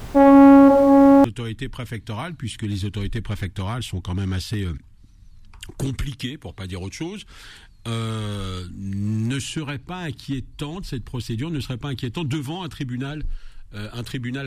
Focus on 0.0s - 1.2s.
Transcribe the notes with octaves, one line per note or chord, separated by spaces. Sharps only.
C#4
C#4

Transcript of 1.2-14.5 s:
autorités préfectorales, puisque les autorités préfectorales sont quand même assez euh, compliquées, pour pas dire autre chose. Euh, ne serait pas inquiétante cette procédure ne serait pas inquiétante devant un tribunal un tribunal